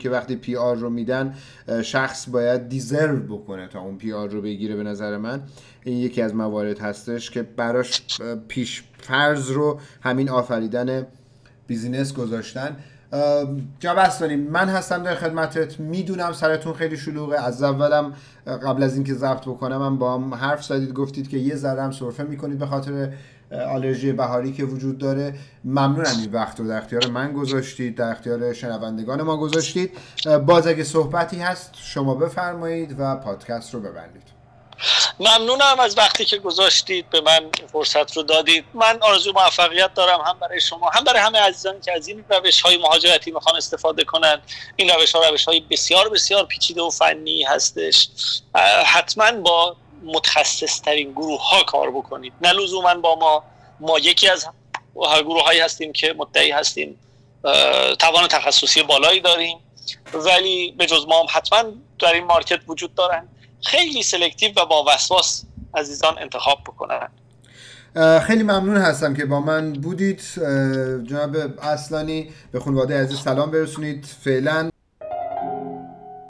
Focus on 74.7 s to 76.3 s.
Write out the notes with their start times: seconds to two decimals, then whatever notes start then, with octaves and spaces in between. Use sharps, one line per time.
75.01 D#5
75.11 F5
75.21 E5
75.31 F5
75.37 G5
75.41 C3 F3 G#3 C4 F#5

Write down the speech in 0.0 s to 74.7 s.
که وقتی PR رو میدن شخص باید deserve بکنه تا اون PR رو بگیره به نظر من. این یکی از موارد هستش که براش پیش فرض رو همین آفریدن business گذاشتن. جا داره. من هستم در خدمتت. می‌دونم سرتون خیلی شلوغه. از اولم قبل از اینکه ضبط بکنم من با هم حرف زدید. گفتید که یه ذره هم سرفه می‌کنید به خاطر آلرژی بهاری که وجود داره. ممنونم این وقت رو در اختیار من گذاشتید در اختیار شنوندگان ما گذاشتید. باز اگه صحبتی هست شما بفرمایید و پادکست رو ببندید. ممنونم از وقتی که گذاشتید به من فرصت رو دادید. من آرزو موفقیت دارم هم برای شما هم برای همه عزیزانی که از این روش های مهاجرتی می‌خوان استفاده کنن. این روش ها روش های بسیار بسیار پیچیده و فنی هستش. حتما با متخصص ترین گروه ها کار بکنید. نه لزوما با ما. ما یکی از گروه هایی هستیم که مدعی هستیم. توان تخصصی بالایی داریم. ولی به جز ما هم حتما در این market وجود دارن. خیلی selective و با وسواس عزیزان انتخاب بکنن. خیلی ممنون هستم که با من بودید. جناب اصلانی به خانواده عزیز سلام برسونید. فعلا